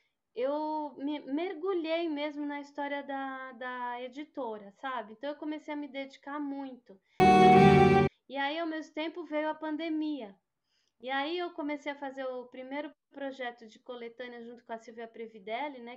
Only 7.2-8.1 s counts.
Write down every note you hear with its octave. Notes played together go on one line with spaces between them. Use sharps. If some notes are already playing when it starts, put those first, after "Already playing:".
Already playing: D#2 D#3 G3 A#3 F#4
F#2 D3 F#3 G4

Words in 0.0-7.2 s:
eu me mergulhei mesmo na história da, da editora, sabe? Então eu comecei a me dedicar muito.